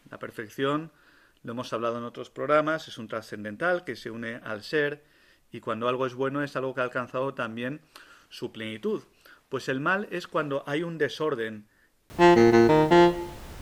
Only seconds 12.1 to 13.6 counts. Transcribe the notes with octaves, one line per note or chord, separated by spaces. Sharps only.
F3
A#2
A#2
D#3
F3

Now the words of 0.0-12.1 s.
La perfección, lo hemos hablado en otros programas, es un trascendental que se une al ser y cuando algo es bueno es algo que ha alcanzado también su plenitud. Pues el mal es cuando hay un desorden